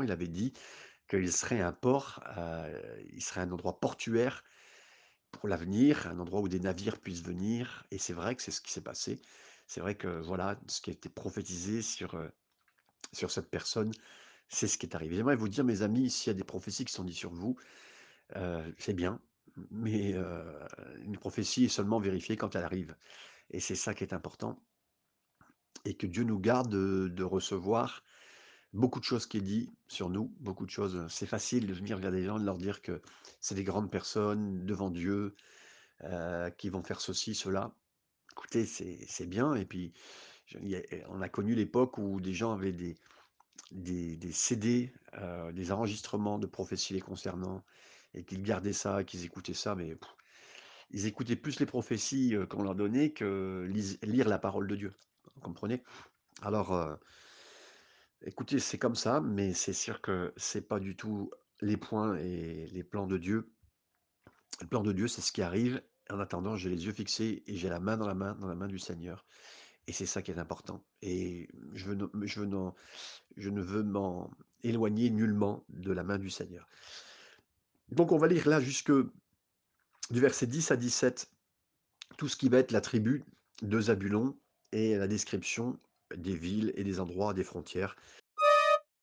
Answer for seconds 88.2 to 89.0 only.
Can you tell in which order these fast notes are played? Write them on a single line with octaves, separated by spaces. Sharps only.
D#6 D5 D#5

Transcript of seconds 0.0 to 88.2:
Il avait dit qu'il serait un port, il serait un endroit portuaire pour l'avenir, un endroit où des navires puissent venir. Et c'est vrai que c'est ce qui s'est passé. C'est vrai que voilà, ce qui a été prophétisé sur, sur cette personne, c'est ce qui est arrivé. J'aimerais vous dire, mes amis, s'il y a des prophéties qui sont dites sur vous, c'est bien, mais une prophétie est seulement vérifiée quand elle arrive. Et c'est ça qui est important. Et que Dieu nous garde de, recevoir beaucoup de choses qui est dit sur nous, beaucoup de choses. C'est facile de venir vers des gens, de leur dire que c'est des grandes personnes devant Dieu, qui vont faire ceci, cela. Écoutez, c'est bien. Et puis, on a connu l'époque où des gens avaient des, des, CD, des enregistrements de prophéties les concernant, et qu'ils gardaient ça, qu'ils écoutaient ça, mais ils écoutaient plus les prophéties qu'on leur donnait que lire la parole de Dieu. Vous comprenez? Alors, écoutez, c'est comme ça, mais c'est sûr que c'est pas du tout les points et les plans de Dieu. Le plan de Dieu, c'est ce qui arrive. En attendant, j'ai les yeux fixés et j'ai la main dans la main, dans la main du Seigneur. Et c'est ça qui est important. Et je, ne veux m'en éloigner nullement de la main du Seigneur. Donc on va lire là jusque du verset 10 à 17 tout ce qui va être la tribu de Zabulon et la description des villes et des endroits, des frontières